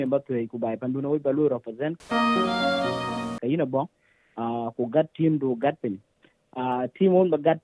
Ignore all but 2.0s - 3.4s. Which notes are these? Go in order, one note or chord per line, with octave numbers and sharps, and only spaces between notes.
A#3 D#5
F#3
F5
C#4
B2 D#5
A#3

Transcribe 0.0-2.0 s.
ba tuai ku bai pandu no ba lu represent